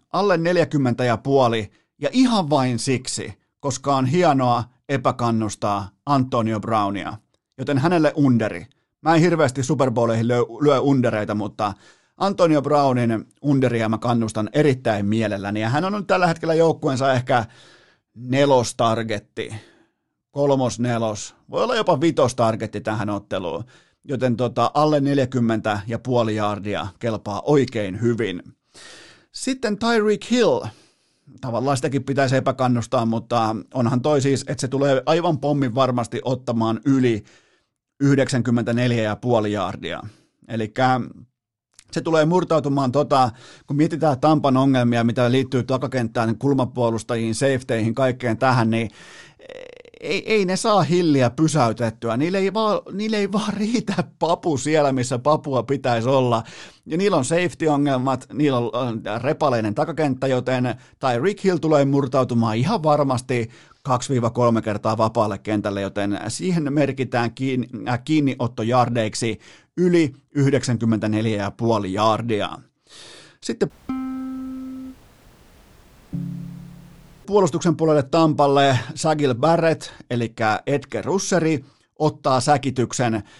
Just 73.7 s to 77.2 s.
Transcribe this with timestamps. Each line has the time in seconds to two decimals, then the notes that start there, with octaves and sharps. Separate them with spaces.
73.89 C4
76.13 C#3 F3 C#4